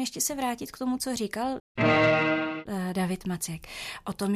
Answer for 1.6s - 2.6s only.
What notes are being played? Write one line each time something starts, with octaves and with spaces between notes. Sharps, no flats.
D#3